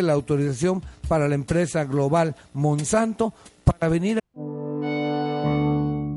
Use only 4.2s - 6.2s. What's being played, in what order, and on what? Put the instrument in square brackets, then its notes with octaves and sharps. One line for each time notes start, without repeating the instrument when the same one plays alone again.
[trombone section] D3 B3 D4
[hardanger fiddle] F#5
[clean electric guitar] D2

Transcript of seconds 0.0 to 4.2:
la autorización para la empresa global Monsanto para venir